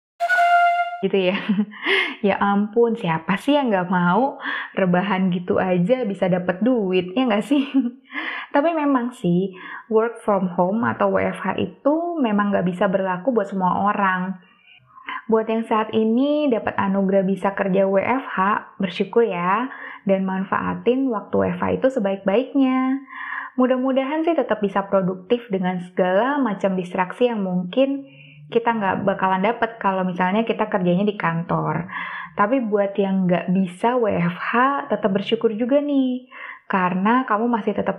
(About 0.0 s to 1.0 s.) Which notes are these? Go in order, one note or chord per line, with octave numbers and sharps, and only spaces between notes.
F5
F#6
F5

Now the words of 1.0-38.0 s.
gitu ya. ya ampun, siapa sih yang nggak mau rebahan gitu aja bisa dapat duit, ya nggak sih? Tapi memang sih, work from home atau WFH itu memang nggak bisa berlaku buat semua orang. Buat yang saat ini dapat anugerah bisa kerja WFH, bersyukur ya dan manfaatin waktu WFH itu sebaik-baiknya. Mudah-mudahan sih tetap bisa produktif dengan segala macam distraksi yang mungkin kita nggak bakalan dapat kalau misalnya kita kerjanya di kantor. Tapi buat yang nggak bisa WFH, tetap bersyukur juga nih. Karena kamu masih tetap